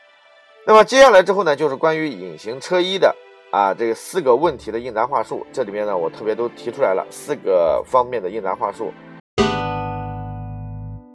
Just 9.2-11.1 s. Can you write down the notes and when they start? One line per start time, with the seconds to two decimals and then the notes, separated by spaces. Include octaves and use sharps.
9.38 G#1 D3 A3 B3 D4 G4 G#4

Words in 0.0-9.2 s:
那么接下来之后呢，就是关于隐形车衣的。啊，这个四个问题的应答话术，这里面呢，我特别都提出来了四个方面的应答话术。